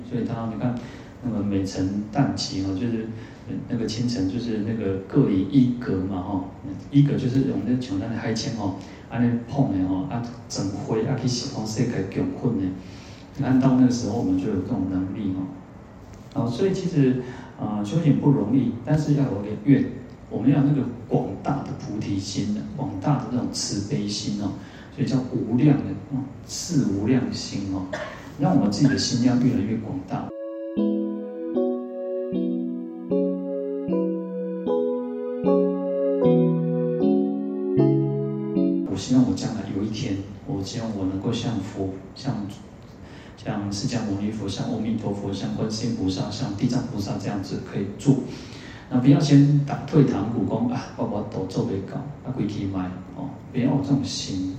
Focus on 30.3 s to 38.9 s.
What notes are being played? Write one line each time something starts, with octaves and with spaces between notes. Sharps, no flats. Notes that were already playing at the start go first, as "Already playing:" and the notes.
Already playing: E4 C#5
G#3 B3 E4 B4
B3 F#4 C#5
F#3 B3 E4
F#3 C#4 G#4 C#5
F#3 E4 B4
B3 G#4 B4
F#3 C#4 G#4 C#5
E3 B3 F#4 B4
G#3 C#4 F#4
C#3 G#3 E4 G#4
F#3 C#4 E4